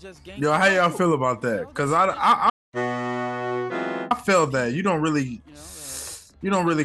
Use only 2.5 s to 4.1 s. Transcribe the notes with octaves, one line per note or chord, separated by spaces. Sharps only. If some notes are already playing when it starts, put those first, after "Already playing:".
B2 F#4
E3 F#3 G#3 B3 C4 F4